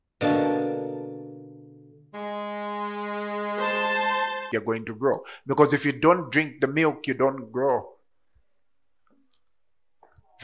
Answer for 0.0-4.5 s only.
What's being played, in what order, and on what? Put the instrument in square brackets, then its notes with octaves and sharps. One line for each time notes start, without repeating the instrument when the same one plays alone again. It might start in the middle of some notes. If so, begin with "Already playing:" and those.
[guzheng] B2 D3 A#3 A5
[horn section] G#3
[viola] C5 A5